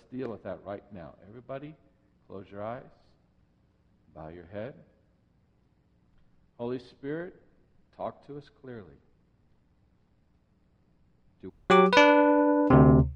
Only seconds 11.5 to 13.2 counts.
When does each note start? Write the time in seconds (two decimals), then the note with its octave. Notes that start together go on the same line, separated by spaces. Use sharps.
11.70 F#3 G4 D6
11.93 D4 B4
12.70 D2 C3